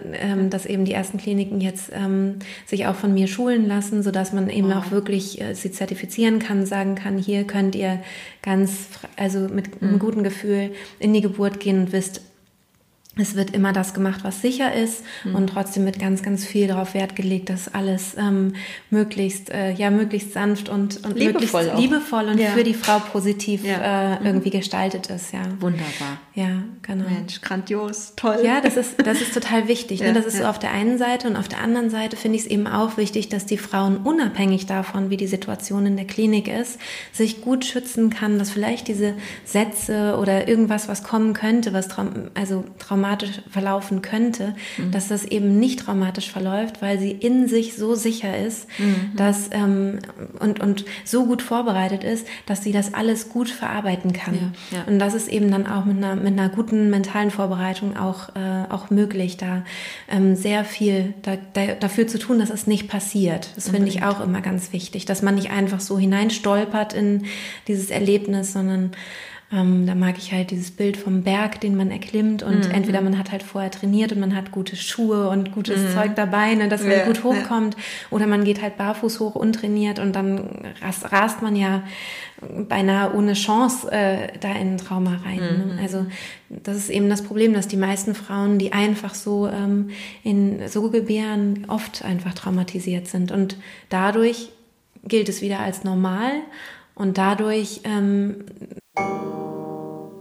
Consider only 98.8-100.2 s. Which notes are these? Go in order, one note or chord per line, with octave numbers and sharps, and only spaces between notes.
A1 D#3 G3 D5 G5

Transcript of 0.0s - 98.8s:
ähm, dass eben die ersten Kliniken jetzt ähm, sich auch von mir schulen lassen, sodass man eben wow. auch wirklich äh, sie zertifizieren kann, sagen kann, hier könnt ihr ganz, also mit einem mhm. guten Gefühl in die Geburt gehen und wisst, es wird immer das gemacht, was sicher ist mhm. und trotzdem wird ganz, ganz viel darauf Wert gelegt, dass alles ähm, möglichst, äh, ja, möglichst sanft und, und liebevoll, möglichst liebevoll und ja. für die Frau positiv ja. äh, mhm. irgendwie gestaltet ist, ja. Wunderbar. Ja, genau. Mensch, grandios, toll. Ja, das ist, das ist total wichtig. Ne? Das ist so auf der einen Seite und auf der anderen Seite finde ich es eben auch wichtig, dass die Frauen unabhängig davon, wie die Situation in der Klinik ist, sich gut schützen kann, dass vielleicht diese Sätze oder irgendwas, was kommen könnte, was traum also traumatisch traumatisch verlaufen könnte, mhm. dass das eben nicht traumatisch verläuft, weil sie in sich so sicher ist, mhm. dass ähm, und, und so gut vorbereitet ist, dass sie das alles gut verarbeiten kann. Ja, ja. Und das ist eben dann auch mit einer, mit einer guten mentalen Vorbereitung auch, äh, auch möglich, da ähm, sehr viel da, da, dafür zu tun, dass es nicht passiert. Das finde ich auch immer ganz wichtig, dass man nicht einfach so hineinstolpert in dieses Erlebnis, sondern ähm, da mag ich halt dieses Bild vom Berg, den man erklimmt und mhm. entweder man hat halt vorher trainiert und man hat gute Schuhe und gutes mhm. Zeug dabei, ne, dass man ja, gut hochkommt, ja. oder man geht halt barfuß hoch untrainiert und dann rast, rast man ja beinahe ohne Chance äh, da in ein Trauma rein. Ne? Mhm. Ne? Also das ist eben das Problem, dass die meisten Frauen, die einfach so ähm, in so gebären, oft einfach traumatisiert sind und dadurch gilt es wieder als normal und dadurch, ähm,